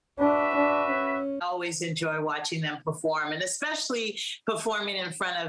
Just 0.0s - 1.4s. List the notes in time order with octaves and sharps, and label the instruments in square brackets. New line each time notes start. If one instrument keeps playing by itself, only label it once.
[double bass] D4 [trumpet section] F#4 B4 E5
[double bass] D4
C#4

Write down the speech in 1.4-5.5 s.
always enjoy watching them perform and especially performing in front